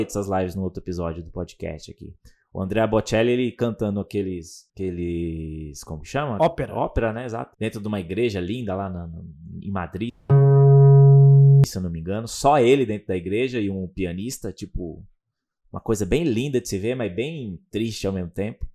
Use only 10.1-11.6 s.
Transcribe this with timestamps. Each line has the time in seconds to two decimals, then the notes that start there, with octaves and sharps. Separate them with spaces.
10.30 C#3